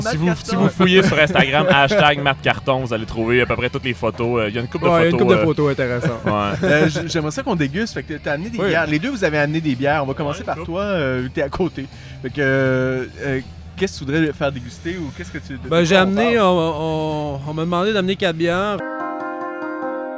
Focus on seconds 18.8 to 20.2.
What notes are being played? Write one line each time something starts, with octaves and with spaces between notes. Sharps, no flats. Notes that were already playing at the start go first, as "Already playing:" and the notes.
Already playing: C4 D#4
F4
F4
F4
D#4
C4